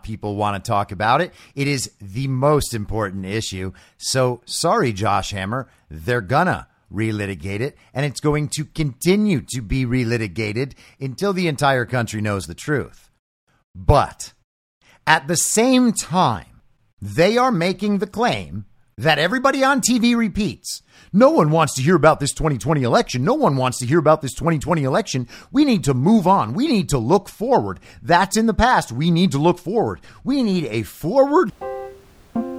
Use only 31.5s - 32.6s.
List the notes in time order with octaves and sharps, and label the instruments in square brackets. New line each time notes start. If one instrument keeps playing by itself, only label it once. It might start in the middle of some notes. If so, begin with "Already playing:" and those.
[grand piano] G4 C5
[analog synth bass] A#3 [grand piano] C4 F4